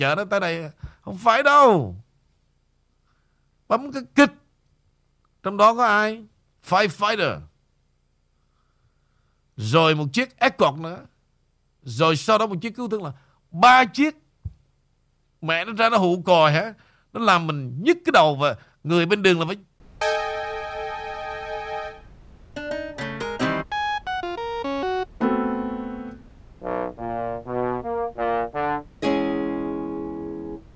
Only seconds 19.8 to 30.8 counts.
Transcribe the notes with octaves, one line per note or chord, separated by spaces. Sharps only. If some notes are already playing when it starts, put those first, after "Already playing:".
A4 D#5 G5 G#5
D4
D#4
C#3 A3
G#3 A#4
D#3 E3 G3 C4 D#4
G#5
F#5
F4
A#4
C#4
F#4
A3 B3 C4 F#4 A4
B1
A#2
B2
A#3
A#2
D3
E2 G#3 C#4 G#4 D#5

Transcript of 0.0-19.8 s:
chở nó tới đây Không phải đâu. Bấm cái kích. Trong đó có ai? Firefighter rồi một chiếc Escort nữa. Rồi sau đó một chiếc cứu thương là ba chiếc. Mẹ nó ra nó hụ còi hả? Nó làm mình nhức cái đầu Và người bên đường là phải